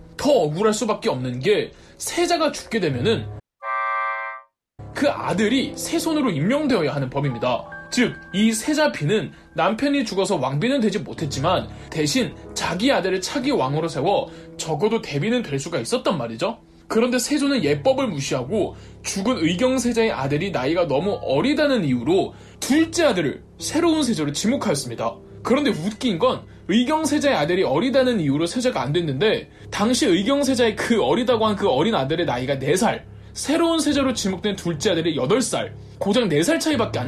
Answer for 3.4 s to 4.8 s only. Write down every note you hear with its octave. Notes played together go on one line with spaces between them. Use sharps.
C#5 E5 G5 A#5 C6 D6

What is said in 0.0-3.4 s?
더 억울할 수밖에 없는 게 세자가 죽게 되면은